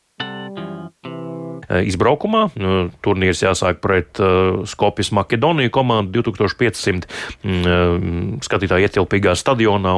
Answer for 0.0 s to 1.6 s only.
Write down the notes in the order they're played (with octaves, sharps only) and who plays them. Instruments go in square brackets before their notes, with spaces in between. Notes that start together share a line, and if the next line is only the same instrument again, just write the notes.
[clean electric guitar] C3 A4 F#5 [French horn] G3
[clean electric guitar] F#2 E3 F3
[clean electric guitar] C3 [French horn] E3